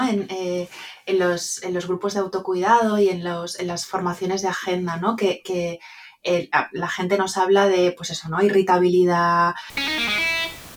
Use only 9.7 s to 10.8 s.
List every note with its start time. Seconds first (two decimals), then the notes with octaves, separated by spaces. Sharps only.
9.78 C#4
9.88 D#4
9.98 A#3
10.08 G#3
10.18 E4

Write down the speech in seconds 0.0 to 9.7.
Eh, en, los, en, los, grupos de autocuidado y en, los, en las formaciones de agenda, ¿no? que, que la gente nos habla de, pues eso, ¿no? Irritabilidad,